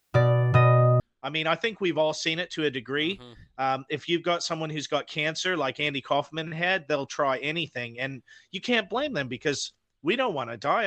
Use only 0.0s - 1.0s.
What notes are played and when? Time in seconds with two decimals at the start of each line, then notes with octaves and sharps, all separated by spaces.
0.14 B2 D5
0.54 B2 D#5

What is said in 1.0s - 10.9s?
i mean i think we've all seen it to a degree Mhm. um, if you've got someone who's got cancer like andy kaufman had they'll try anything and you can't blame them because we don't want to die.